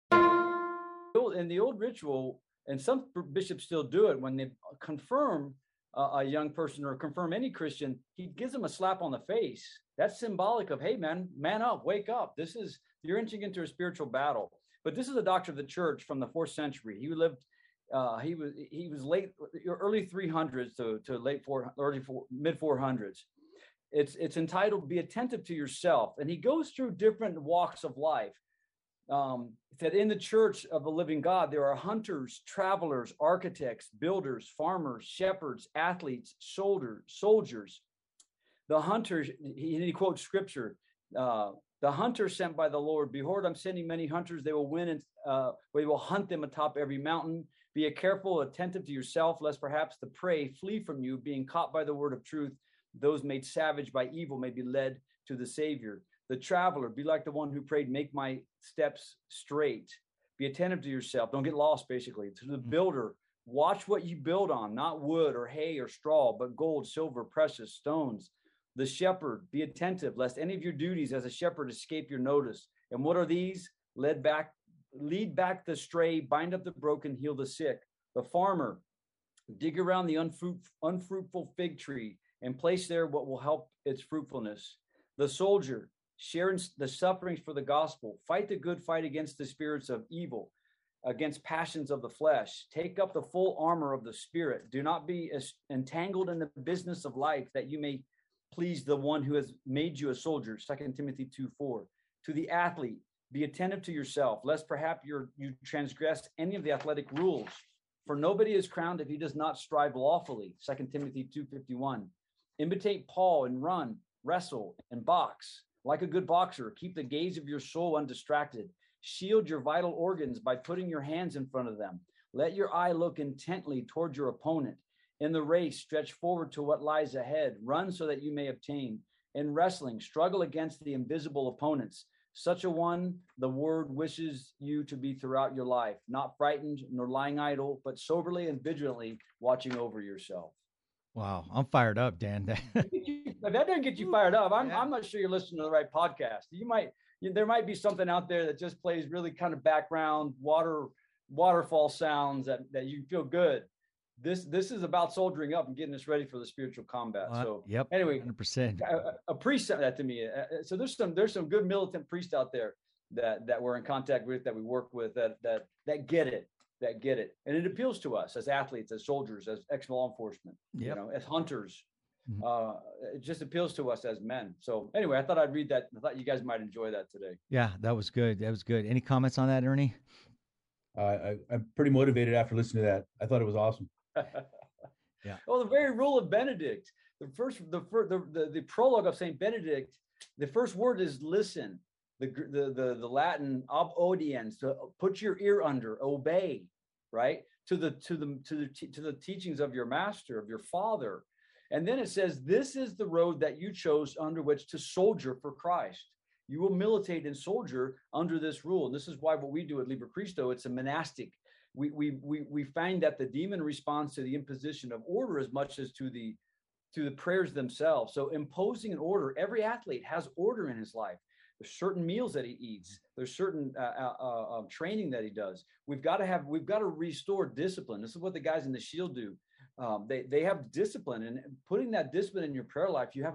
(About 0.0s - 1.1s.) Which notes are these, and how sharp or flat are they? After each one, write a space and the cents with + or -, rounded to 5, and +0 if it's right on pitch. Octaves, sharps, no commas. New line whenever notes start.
F4 -5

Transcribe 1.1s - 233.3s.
old in the old ritual, and some bishops still do it when they confirm a young person or confirm any Christian, he gives them a slap on the face. That's symbolic of, hey, man, man up, wake up. This is, you're entering into a spiritual battle. But this is a doctor of the church from the fourth century. He lived, uh, he was, he was late, early 300s to, to late four, early four, mid 400s. It's, it's entitled Be Attentive to Yourself. And he goes through different walks of life um, that in the church of the living God, there are hunters, travelers, architects, builders, farmers, shepherds, athletes, soldiers, soldiers. The hunters, he, he quotes scripture, uh, the hunter sent by the Lord, behold, I'm sending many hunters. They will win and uh, we will hunt them atop every mountain. Be a careful, attentive to yourself, lest perhaps the prey flee from you, being caught by the word of truth. Those made savage by evil may be led to the Savior. The traveler be like the one who prayed make my steps straight. Be attentive to yourself. Don't get lost basically. To the mm-hmm. builder watch what you build on not wood or hay or straw but gold silver precious stones. The shepherd be attentive lest any of your duties as a shepherd escape your notice. And what are these? Led back lead back the stray bind up the broken heal the sick. The farmer dig around the unfruit, unfruitful fig tree and place there what will help its fruitfulness the soldier share in the sufferings for the gospel, fight the good fight against the spirits of evil, against passions of the flesh, take up the full armor of the spirit. Do not be entangled in the business of life that you may please the one who has made you a soldier. Second Timothy 2 4. To the athlete, be attentive to yourself, lest perhaps you transgress any of the athletic rules. For nobody is crowned if he does not strive lawfully. Second Timothy 2:51. Imitate Paul and run, wrestle, and box. Like a good boxer, keep the gaze of your soul undistracted. Shield your vital organs by putting your hands in front of them. Let your eye look intently toward your opponent. In the race, stretch forward to what lies ahead. Run so that you may obtain. In wrestling, struggle against the invisible opponents. Such a one, the word wishes you to be throughout your life, not frightened nor lying idle, but soberly and vigilantly watching over yourself. Wow, I'm fired up, Dan. if that doesn't get you fired up, I'm, yeah. I'm not sure you're listening to the right podcast. You might you, there might be something out there that just plays really kind of background water waterfall sounds that that you feel good. This this is about soldiering up and getting us ready for the spiritual combat. Uh, so yep, anyway, 100%. A, a priest sent that to me. Uh, so there's some there's some good militant priests out there. that that we're in contact with, that we work with, that that that get it, that get it, and it appeals to us as athletes, as soldiers, as ex law enforcement, yep. you know, as hunters. Mm-hmm. Uh, it just appeals to us as men. So anyway, I thought I'd read that. I thought you guys might enjoy that today. Yeah, that was good. That was good. Any comments on that, Ernie? Uh, I, I'm pretty motivated after listening to that. I thought it was awesome. yeah. Well, the very rule of Benedict, the first, the, the, the, the prologue of Saint Benedict, the first word is listen the the the, the Latin ob audiens to put your ear under, obey, right to the to the to the to the teachings of your master of your father, and then it says, "This is the road that you chose under which to soldier for Christ." You will militate and soldier under this rule. And this is why what we do at Liber Christo, it's a monastic. We, we, we, we find that the demon responds to the imposition of order as much as to the to the prayers themselves. So imposing an order, every athlete has order in his life. There's certain meals that he eats. There's certain uh, uh, uh, um, training that he does. We've got to have. We've got to restore discipline. This is what the guys in the Shield do. Um, they they have discipline, and putting that discipline in your prayer life, you have